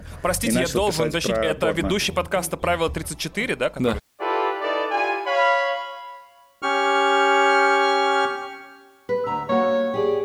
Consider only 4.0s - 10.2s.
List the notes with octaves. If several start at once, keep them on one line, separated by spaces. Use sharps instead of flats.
E4 F4 G4 A4 B4 D5
D#4 E4 A4 B4 D5
E4 F4 G4 G#5
C#5 F5 B5
C#4 G4 C#6 F6
B4
D2 E5 A#5
A#3 F#4 C#5
G4 G#4 D5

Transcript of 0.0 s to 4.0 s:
Простите, я должен уточнить, это порно. ведущий подкаста «Правило 34», да, который да.